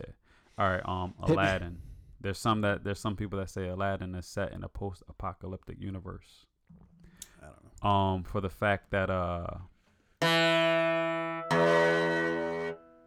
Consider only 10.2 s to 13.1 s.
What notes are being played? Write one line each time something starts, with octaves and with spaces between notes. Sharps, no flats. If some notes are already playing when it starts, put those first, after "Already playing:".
E3
E2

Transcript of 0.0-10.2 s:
yeah. All right. Um, Aladdin. There's some that there's some people that say Aladdin is set in a post-apocalyptic universe. I don't know. Um, for the fact that uh,